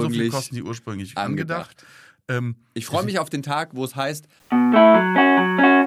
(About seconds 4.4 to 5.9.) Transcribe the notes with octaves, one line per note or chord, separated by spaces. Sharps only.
B2
A3 E4
F#3
C#4 F#4
F#3
C#4 F#4